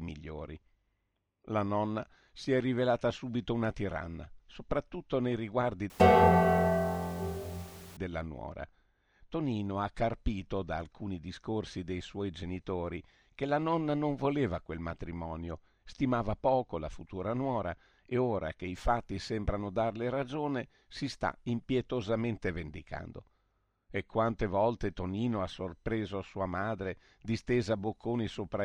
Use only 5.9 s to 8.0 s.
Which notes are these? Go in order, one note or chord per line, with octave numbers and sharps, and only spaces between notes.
F2 A3 G4 C5 E5 F#5